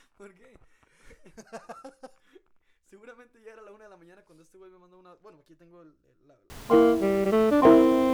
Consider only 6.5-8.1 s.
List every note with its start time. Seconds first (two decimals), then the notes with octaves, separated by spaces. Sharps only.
6.70 A#3 E4 A#4 E5 G5 C6
7.01 G3
7.25 G3
7.32 A3
7.51 D4
7.62 C4 E4 A#4 E5 G5 C6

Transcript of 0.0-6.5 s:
¿Por qué? Seguramente ya era la una de la mañana cuando este güey me mandó una. Bueno, aquí tengo el, el- la.